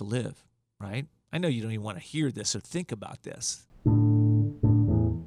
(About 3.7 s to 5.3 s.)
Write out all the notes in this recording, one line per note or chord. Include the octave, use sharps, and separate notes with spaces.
A2 D3
A2 D3
E2 A2